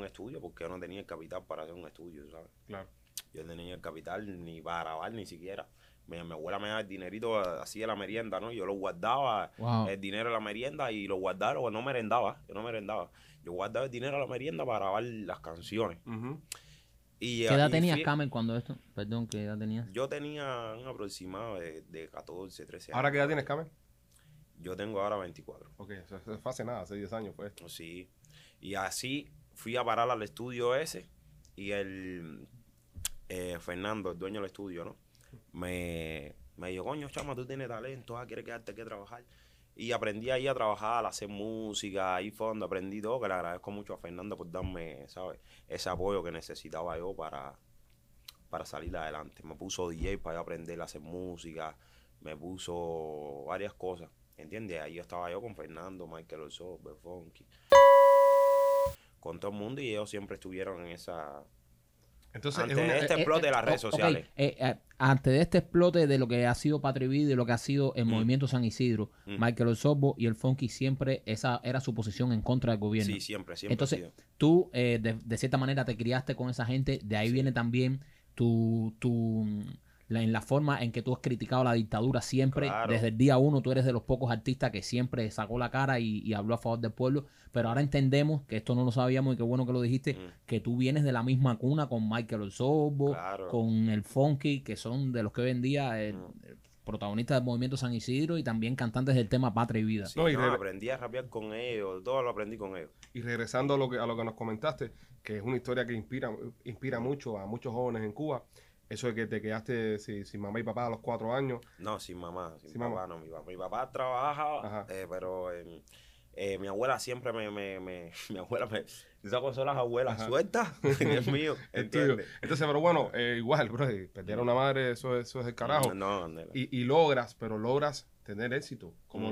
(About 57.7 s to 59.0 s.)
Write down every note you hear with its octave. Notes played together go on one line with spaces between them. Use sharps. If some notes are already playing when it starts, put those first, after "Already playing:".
C#5 B5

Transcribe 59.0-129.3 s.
con todo el mundo y ellos siempre estuvieron en esa... Entonces, Antes es una- de este explote de las redes sociales. eh, eh, antes de este explote de lo que ha sido Patria Vida y lo que ha sido el movimiento San Isidro, Mm. Michael Osorbo y el Funky siempre esa era su posición en contra del gobierno. Sí, siempre, siempre. Entonces, tú eh, de, de cierta manera te criaste con esa gente, de ahí viene también tu, tu la, en la forma en que tú has criticado la dictadura siempre, Claro. desde el día uno tú eres de los pocos artistas que siempre sacó la cara y, y habló a favor del pueblo, pero ahora entendemos que esto no lo sabíamos y qué bueno que lo dijiste, Mm. que tú vienes de la misma cuna con Michael Osorbo, Claro. con el Funky, que son de los que hoy en día eh, Mm. protagonistas del movimiento San Isidro y también cantantes del tema Patria y Vida. Sí, No, y no, aprendí a rapear con ellos, todo lo aprendí con ellos. Y regresando a lo que a lo que nos comentaste, que es una historia que inspira, inspira mucho a muchos jóvenes en Cuba, eso de que te quedaste sin, sin mamá y papá a los cuatro años. No, sin mamá, sin Sin papá, mamá. no. Mi, papá- mi papá trabajaba, Ajá. eh, pero en- eh, mi abuela siempre me, me, me- mi abuela me, esas cosas son las abuelas, Ajá. suelta, es mío. ¿entiendes? Entonces, pero bueno, eh, igual, bro, perder a una madre, eso, eso es el carajo. No, nena. Y, y logras, pero logras tener éxito. Como Mm.